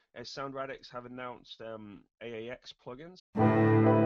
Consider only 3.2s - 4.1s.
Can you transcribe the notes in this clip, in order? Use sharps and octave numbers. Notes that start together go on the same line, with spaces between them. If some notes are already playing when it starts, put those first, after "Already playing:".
A2 D3 A3 E4 G4 B4
D3 A3 E4 G4 B4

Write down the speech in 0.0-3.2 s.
Uh, Sound Radix have announced um, AAX plugins,